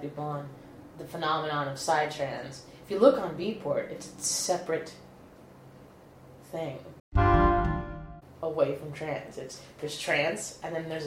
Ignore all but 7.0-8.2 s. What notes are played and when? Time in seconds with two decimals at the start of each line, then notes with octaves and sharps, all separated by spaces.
7.15 G2 G3 D4 F4
7.34 D#3
7.44 F3
7.65 D#3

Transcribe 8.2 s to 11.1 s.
away from trance. It's there's trance and then there's